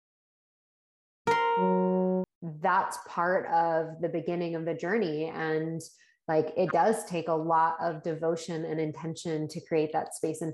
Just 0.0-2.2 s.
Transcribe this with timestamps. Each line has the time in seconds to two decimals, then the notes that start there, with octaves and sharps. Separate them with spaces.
1.27 A#4 C6
1.58 F#3